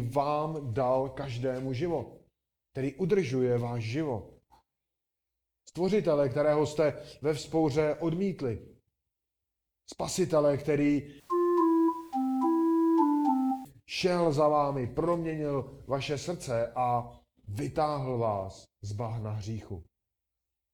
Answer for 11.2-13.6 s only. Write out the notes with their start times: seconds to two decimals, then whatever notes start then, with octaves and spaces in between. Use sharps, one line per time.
11.31 F4
11.58 E4
12.14 C4
12.42 E4
12.99 D4
13.26 C4